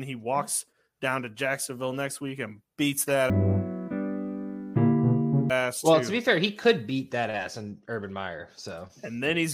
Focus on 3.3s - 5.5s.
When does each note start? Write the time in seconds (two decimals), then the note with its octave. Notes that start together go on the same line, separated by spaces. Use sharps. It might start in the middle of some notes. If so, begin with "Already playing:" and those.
Already playing: G2 F#3 B3 E4
3.91 G3 B3 D4
4.76 A#2 D3 A#3 E4 G4
5.03 B2
5.32 C#3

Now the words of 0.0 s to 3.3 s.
he walks down to Jacksonville next week and beats that